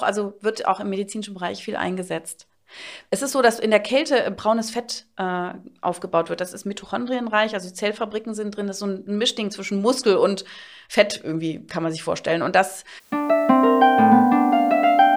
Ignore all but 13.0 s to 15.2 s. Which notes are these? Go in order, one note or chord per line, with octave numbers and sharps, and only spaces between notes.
D4
E5
C4
A#4
G5
A2
B3
D4
F5
E5
F5
G5